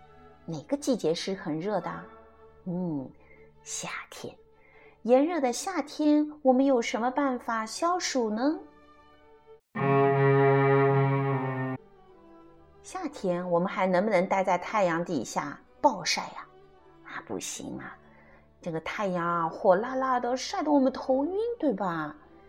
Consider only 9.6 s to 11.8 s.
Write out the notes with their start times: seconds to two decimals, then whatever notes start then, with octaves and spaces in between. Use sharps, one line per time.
9.76 C#3
10.14 C#3
10.93 C#3
11.31 C3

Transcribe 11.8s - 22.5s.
夏天我们还能不能待在太阳底下暴晒呀？啊，不行啊！这个太阳啊，火辣辣的，晒得我们头晕，对吧？